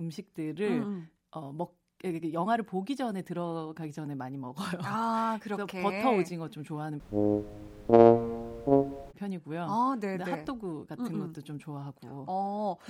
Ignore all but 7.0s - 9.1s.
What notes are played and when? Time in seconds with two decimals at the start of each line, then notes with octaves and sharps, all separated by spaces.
7.12 G#2
7.89 A#2
8.67 C#3